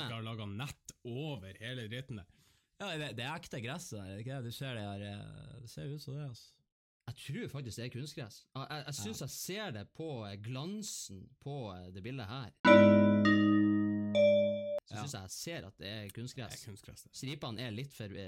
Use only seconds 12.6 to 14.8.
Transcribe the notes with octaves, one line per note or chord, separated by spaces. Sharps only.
G#2 B3 E4 D5
D#4
D5